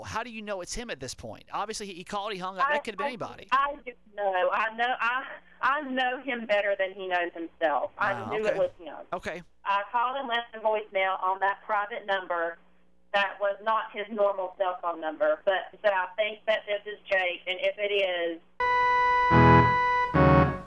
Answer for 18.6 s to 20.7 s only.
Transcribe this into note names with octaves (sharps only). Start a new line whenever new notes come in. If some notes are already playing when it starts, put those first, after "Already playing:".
Already playing: B4
E2 B2 G#3
D#2 C#3 F#3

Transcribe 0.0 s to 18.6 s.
How do you know it's him at this point? Obviously, he called, he hung up. That could have been I- anybody. I just know. I know. I I know him better than he knows himself. I knew okay. it was him. Okay. I called and left a voicemail on that private number that was not his normal cell phone number, but said, I think that this is Jake, and if it is,